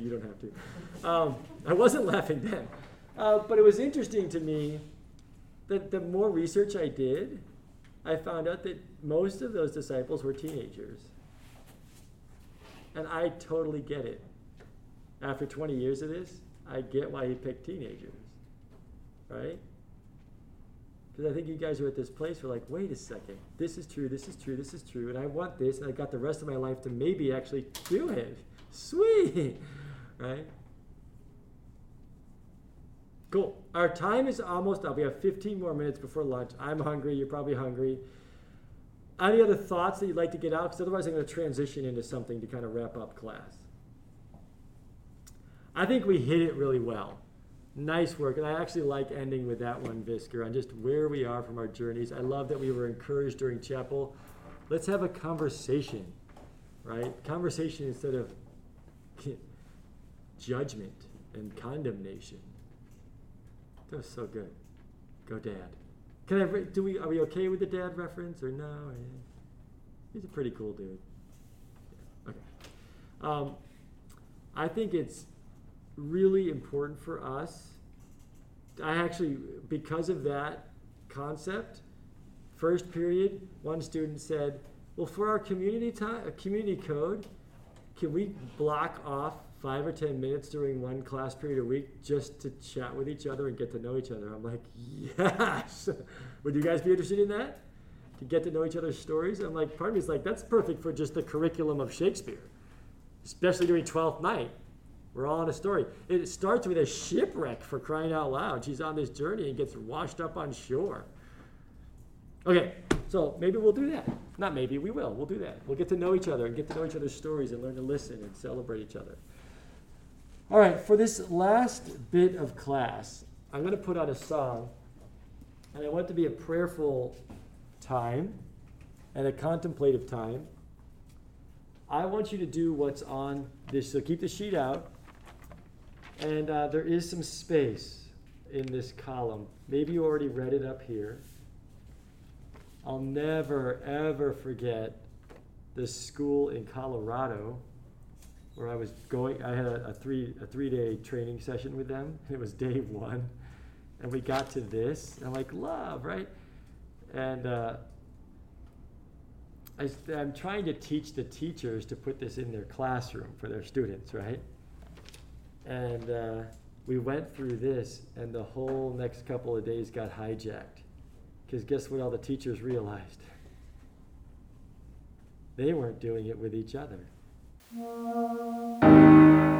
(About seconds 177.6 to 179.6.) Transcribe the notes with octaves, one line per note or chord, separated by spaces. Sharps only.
A#3
G#1 D#2 D#4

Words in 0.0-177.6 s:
You don't have to. Um, I wasn't laughing then. Uh, but it was interesting to me that the more research I did, I found out that most of those disciples were teenagers. And I totally get it. After 20 years of this, I get why he picked teenagers. Right? Because I think you guys are at this place where, like, wait a second, this is true, this is true, this is true, and I want this, and I got the rest of my life to maybe actually do it. Sweet! Right? Cool. Our time is almost up. We have 15 more minutes before lunch. I'm hungry. You're probably hungry. Any other thoughts that you'd like to get out? Because otherwise, I'm going to transition into something to kind of wrap up class. I think we hit it really well. Nice work. And I actually like ending with that one, Visker, on just where we are from our journeys. I love that we were encouraged during chapel. Let's have a conversation, right? Conversation instead of judgment and condemnation. That was so good. Go, Dad. Can I? Do we? Are we okay with the dad reference or no? He's a pretty cool dude. Okay. Um, I think it's really important for us. I actually, because of that concept, first period, one student said, "Well, for our community time, uh, community code, can we block off five or ten minutes during one class period a week just to chat with each other and get to know each other. I'm like, yes. Would you guys be interested in that? To get to know each other's stories? I'm like, part of me is like, that's perfect for just the curriculum of Shakespeare, especially during Twelfth Night. We're all in a story. It starts with a shipwreck for crying out loud. She's on this journey and gets washed up on shore. Okay, so maybe we'll do that. Not maybe, we will. We'll do that. We'll get to know each other and get to know each other's stories and learn to listen and celebrate each other. All right, for this last bit of class, I'm going to put on a song, and I want it to be a prayerful time and a contemplative time. I want you to do what's on this, so keep the sheet out. And uh, there is some space in this column. Maybe you already read it up here. I'll never, ever forget this school in Colorado where I was going. I had a, a three a three day training session with them. It was day one, and we got to this. And I'm like, love, right? And uh, I, I'm trying to teach the teachers to put this in their classroom for their students, right? And uh, we went through this, and the whole next couple of days got hijacked. Because guess what all the teachers realized? They weren't doing it with each other.